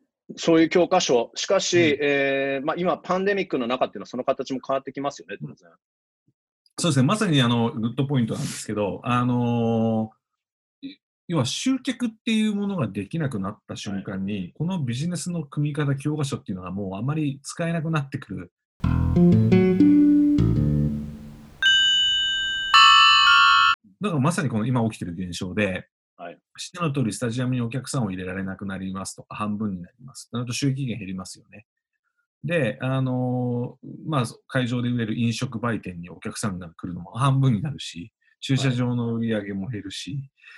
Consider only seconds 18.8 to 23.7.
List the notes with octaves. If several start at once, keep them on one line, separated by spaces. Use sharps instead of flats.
E1
F3
A2
F#3
D4
A1
D2
G6 F#7
C#6 D6 E6 A6 F#7
F6